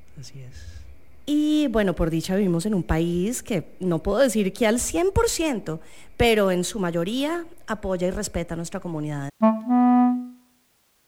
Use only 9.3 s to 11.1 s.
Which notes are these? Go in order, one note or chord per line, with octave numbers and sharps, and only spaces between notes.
A3
B3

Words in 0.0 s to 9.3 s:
Así es. Y bueno, por dicha vivimos en un país que no puedo decir que al 100%, pero en su mayoría apoya y respeta a nuestra comunidad.